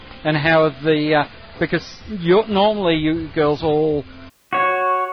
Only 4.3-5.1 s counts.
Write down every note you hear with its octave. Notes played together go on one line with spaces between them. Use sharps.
F#4 C#5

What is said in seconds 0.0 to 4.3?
And how the uh, because you're, normally you girls all